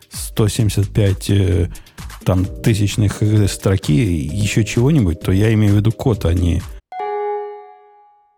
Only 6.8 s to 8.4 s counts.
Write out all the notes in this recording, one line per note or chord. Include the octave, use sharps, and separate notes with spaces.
F#5
G#4 G#5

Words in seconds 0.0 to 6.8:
175 э, там, тысячных строки, еще чего-нибудь, то я имею в виду код, а не